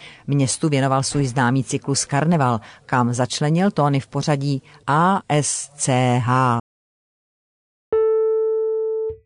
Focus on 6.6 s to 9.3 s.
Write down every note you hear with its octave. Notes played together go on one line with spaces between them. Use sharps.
A4